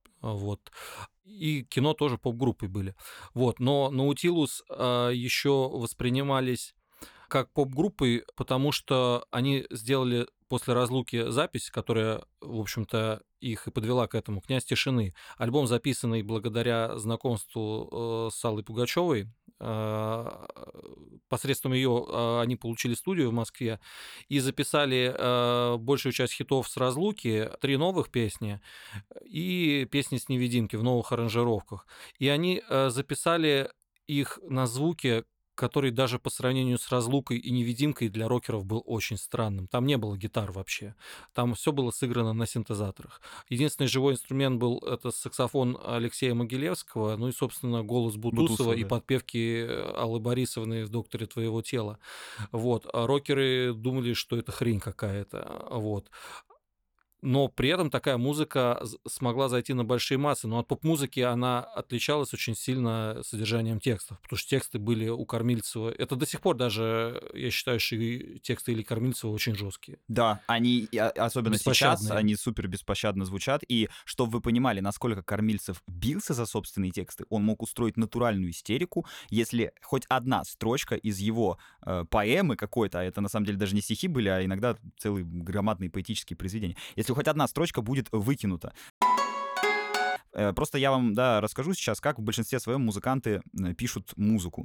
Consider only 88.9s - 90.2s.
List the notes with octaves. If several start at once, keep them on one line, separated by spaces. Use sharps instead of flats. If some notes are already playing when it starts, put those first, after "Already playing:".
B5
C#5
F#5
G#4 G#5
F#5